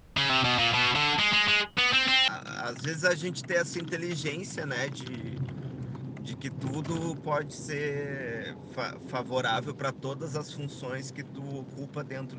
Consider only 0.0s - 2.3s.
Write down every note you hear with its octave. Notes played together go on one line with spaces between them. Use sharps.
C#3
C3
B2
A#2
B2
D3
G#3
G#3
G#3
B3
C4
C4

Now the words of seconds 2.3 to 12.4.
Às vezes a gente tem essa inteligência, né? De, de que tudo pode ser fa favorável para todas as funções que tu ocupa dentro